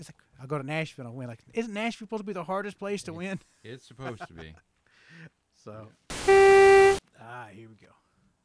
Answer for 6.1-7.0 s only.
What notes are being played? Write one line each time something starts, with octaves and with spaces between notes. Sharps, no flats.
G4